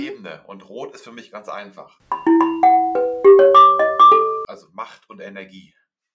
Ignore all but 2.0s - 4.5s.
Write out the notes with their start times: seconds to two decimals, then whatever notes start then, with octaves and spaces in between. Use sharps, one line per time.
2.12 B5
2.27 E4
2.41 B5
2.63 F#5
2.95 B4
3.24 G4
3.39 C#5
3.55 D6
3.79 D#5
4.00 D6
4.12 A4